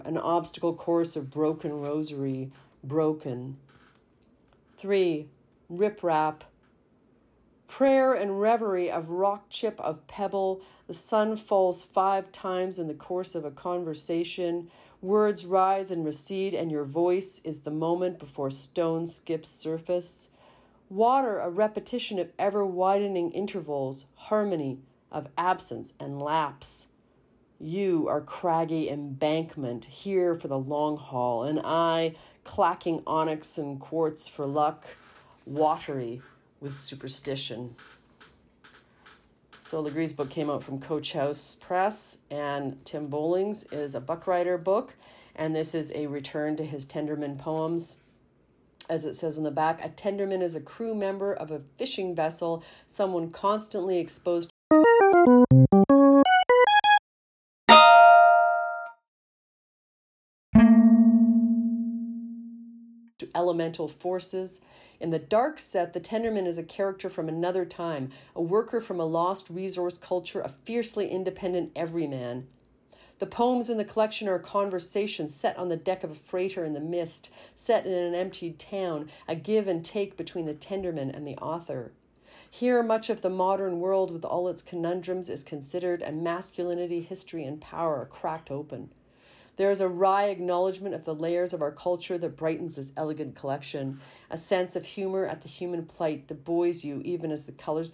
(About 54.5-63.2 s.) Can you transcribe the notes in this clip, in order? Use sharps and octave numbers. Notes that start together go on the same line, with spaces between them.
D#4
A#4
G4
F4
B3
C3
G3
C#4
F#5
B4
G#5
G#5
D#5 F5 A#5
A3 A#3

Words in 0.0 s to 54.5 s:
an obstacle course of broken rosary, broken. Three, riprap. Prayer and reverie of rock chip of pebble. The sun falls five times in the course of a conversation. Words rise and recede, and your voice is the moment before stone skips surface. Water, a repetition of ever widening intervals, harmony of absence and lapse. You are craggy embankment here for the long haul, and I, clacking onyx and quartz for luck, watery with superstition. So Legris's book came out from Coach House Press, and Tim Bowling's is a Buckrider book, and this is a return to his Tenderman poems as it says in the back, a tenderman is a crew member of a fishing vessel, someone constantly exposed